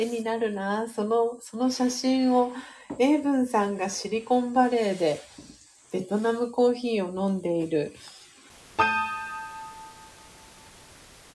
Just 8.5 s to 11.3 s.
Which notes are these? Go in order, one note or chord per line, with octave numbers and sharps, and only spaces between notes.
A5 D#6 G6 D#7